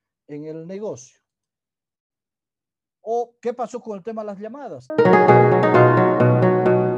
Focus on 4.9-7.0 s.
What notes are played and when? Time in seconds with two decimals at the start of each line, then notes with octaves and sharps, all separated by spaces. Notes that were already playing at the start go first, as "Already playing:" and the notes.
Already playing: D#4
4.98 A#4
5.05 F#3
5.13 G#4
5.28 B2 G#4
5.51 F#3
5.63 D#4
5.74 B2 F4
5.97 F#3
6.20 B2
6.42 F#3
6.66 B2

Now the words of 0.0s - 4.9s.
en el negocio. ¿O qué pasó con el tema de las llamadas?